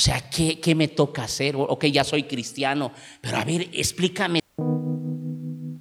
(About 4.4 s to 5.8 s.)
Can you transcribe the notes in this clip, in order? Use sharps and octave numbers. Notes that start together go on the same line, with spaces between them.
D#3 B3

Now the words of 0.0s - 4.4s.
sea, ¿qué, ¿qué, me toca hacer? Ok, ya soy cristiano, pero a ver, explícame,